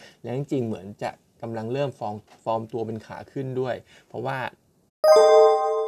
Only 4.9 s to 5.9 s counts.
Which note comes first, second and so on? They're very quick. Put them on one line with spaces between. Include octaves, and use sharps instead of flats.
D#5 G5 C6 A4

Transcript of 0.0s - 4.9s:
แล้วจริงๆเหมือนจะกำลังเริ่มฟอร์มฟอร์มตัวเป็นขาขึ้นด้วยเพราะว่า